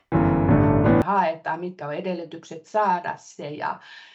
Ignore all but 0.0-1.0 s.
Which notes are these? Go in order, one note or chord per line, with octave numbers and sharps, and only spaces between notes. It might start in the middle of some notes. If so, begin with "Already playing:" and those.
G1 F#2 E3
A1 G2 D3 A3 D4
A2 E3 B3 D4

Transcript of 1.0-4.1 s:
haetaan, mitkä on edellytykset saada se. Ja,